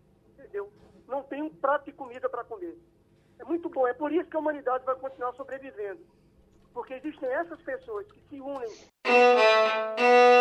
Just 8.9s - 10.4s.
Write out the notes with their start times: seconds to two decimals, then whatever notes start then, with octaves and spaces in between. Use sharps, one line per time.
9.05 B3
9.35 A3
9.97 B3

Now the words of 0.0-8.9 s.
Entendeu? Não tem um prato de comida para comer. É muito bom. É por isso que a humanidade vai continuar sobrevivendo porque existem essas pessoas que se unem,